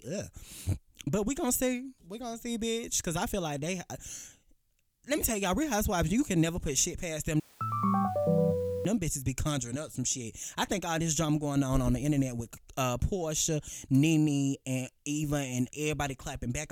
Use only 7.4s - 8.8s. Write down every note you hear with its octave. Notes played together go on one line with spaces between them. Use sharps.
A2 E6
D6
G3 C#6
G5
G2 F#5
D5
E3 G3 B4
B4
F#2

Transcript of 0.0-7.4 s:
Ugh. But we gonna see. We gonna see, bitch. Cause I feel like they let me tell y'all, Real Housewives, you can never put shit past them.